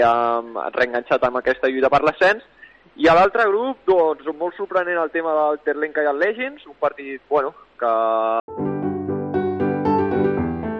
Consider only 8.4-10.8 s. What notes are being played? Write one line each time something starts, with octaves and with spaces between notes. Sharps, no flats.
A4
D3 G3 B3
G4
G2 F#4
D3 G3 B3 G4
G2 F#4
D3 G3 B3 G4
G2 A4
G4
D3 G3 B3 F#4
G4
E2
A3